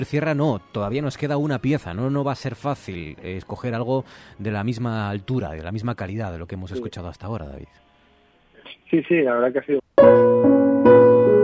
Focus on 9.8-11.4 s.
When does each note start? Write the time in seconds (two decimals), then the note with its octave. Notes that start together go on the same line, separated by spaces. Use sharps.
9.98 C#5
10.02 A#2 B4
10.44 C#4
10.85 A#2 B4
11.26 G#3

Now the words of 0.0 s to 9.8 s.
cierra, no, todavía nos queda una pieza, no, no va a ser fácil escoger algo de la misma altura, de la misma calidad de lo que hemos escuchado hasta ahora, David. Sí, sí, la verdad que ha sido